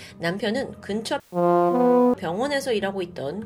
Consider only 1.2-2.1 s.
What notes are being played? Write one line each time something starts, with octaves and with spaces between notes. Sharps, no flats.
F3
B3